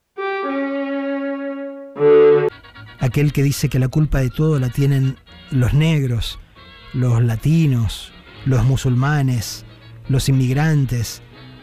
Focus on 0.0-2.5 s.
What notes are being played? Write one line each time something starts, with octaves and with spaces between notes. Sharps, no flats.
G4
C#4
D3 F#4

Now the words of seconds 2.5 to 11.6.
aquel que dice que la culpa de todo la tienen los negros, los latinos, los musulmanes, los inmigrantes,